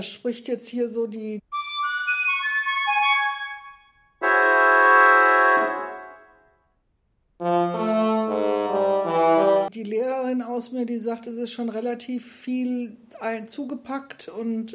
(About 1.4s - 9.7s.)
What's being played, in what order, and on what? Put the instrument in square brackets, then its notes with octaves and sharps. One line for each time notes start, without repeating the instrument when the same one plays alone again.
[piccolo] D6
F#6
D#7
C#6
A6
C#6
G#5
C#6
G#6
[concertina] E4 F#4 G#4 C5 C#5 E5
[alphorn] F3
A3
G#2
G3
E3
G3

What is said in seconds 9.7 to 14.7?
die Lehrerin aus mir, die sagt, es ist schon relativ viel ein, zugepackt und